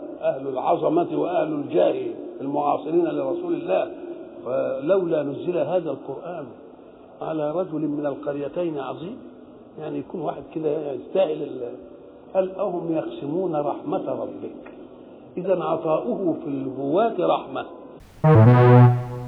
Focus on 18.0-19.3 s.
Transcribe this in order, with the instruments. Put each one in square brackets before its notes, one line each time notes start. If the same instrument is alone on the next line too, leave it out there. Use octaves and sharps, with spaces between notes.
[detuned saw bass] D#3
A2
B2